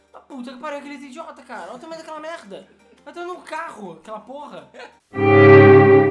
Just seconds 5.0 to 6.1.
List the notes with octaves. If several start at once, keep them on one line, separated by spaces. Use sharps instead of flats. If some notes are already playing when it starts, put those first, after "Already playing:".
G#2 C#3 G4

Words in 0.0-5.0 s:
Mas puta que pariu, aquele item idiota, cara. Olha o tamanho daquela merda. Vai ter num carro, aquela porra.